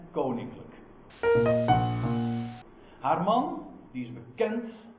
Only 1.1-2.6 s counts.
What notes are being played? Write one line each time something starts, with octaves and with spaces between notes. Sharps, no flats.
A#4
A#2
D#5
A#1 F#5
A#2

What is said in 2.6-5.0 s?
Haar man, die is bekend